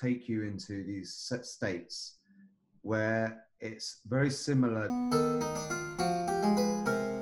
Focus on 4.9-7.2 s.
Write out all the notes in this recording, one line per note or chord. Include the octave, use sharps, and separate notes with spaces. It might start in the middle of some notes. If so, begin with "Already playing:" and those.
Already playing: B3
D#3 A4
D#4
D4
F4
F3 F#4
G4
G#3
B4
C3 A#4